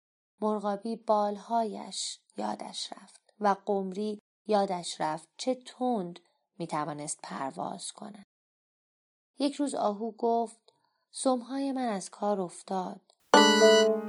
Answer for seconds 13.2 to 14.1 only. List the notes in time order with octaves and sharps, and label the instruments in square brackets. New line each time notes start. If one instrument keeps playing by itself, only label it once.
[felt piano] G#3 A3 [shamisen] D4 [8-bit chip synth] B5 F#6
[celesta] A4 E5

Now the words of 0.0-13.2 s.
مرغابی بالهایش یادش رفت و قمری یادش رفت چه تند می توانست پرواز کند. یک روز آهو گفت سمهای من از کار افتاد.